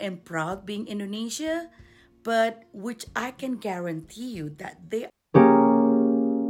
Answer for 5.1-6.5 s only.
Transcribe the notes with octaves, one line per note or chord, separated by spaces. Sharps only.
A#3 C#4 G4 G#4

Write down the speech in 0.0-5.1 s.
and proud being Indonesia, but which I can guarantee you that they